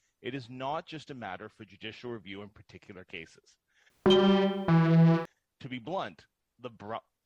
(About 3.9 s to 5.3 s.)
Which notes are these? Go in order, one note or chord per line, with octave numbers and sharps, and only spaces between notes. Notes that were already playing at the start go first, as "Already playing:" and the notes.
G3 F#4 G7
E3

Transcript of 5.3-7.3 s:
To be blunt, the, bro-